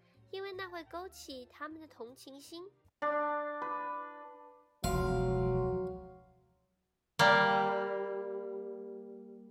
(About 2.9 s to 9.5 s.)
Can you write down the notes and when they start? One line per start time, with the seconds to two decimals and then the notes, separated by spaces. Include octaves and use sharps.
3.02 D4
3.62 B4
4.84 E1 C#2 F3 F#3 F5 C6
7.19 G3 A#3